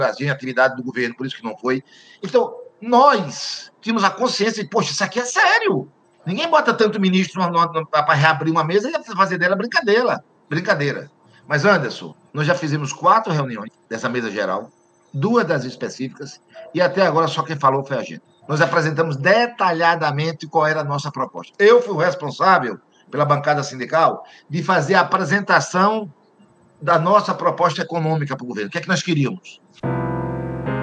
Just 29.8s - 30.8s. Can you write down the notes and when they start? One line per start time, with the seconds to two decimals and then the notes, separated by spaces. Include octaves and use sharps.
29.83 C2 C3 F3 B3 E4
30.66 C3 G#3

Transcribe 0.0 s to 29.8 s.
Brasil em atividade do governo, por isso que não foi. Então, nós tínhamos a consciência de, poxa, isso aqui é sério. Ninguém bota tanto ministro para reabrir uma mesa e fazer dela brincadeira. Brincadeira. Mas, Anderson, nós já fizemos quatro reuniões dessa mesa geral, duas das específicas, e até agora só quem falou foi a gente. Nós apresentamos detalhadamente qual era a nossa proposta. Eu fui o responsável, pela bancada sindical, de fazer a apresentação da nossa proposta econômica para o governo. O que é que nós queríamos?